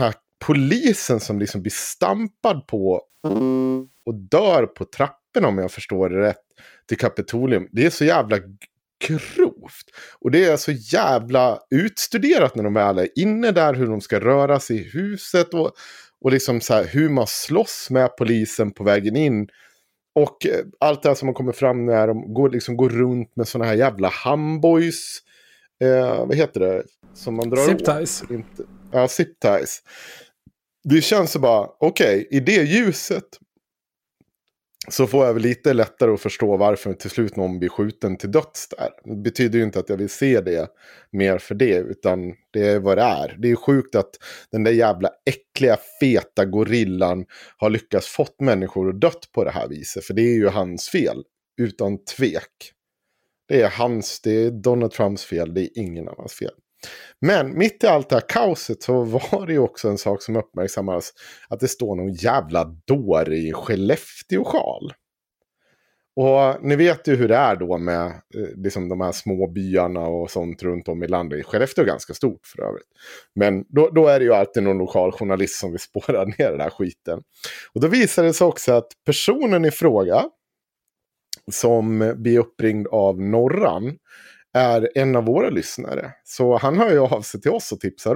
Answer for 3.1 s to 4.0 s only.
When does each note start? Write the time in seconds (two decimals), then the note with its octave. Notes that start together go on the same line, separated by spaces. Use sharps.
3.24 D#3
3.29 G2
3.35 A2
3.40 C3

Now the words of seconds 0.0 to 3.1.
här polisen som liksom blir stampad på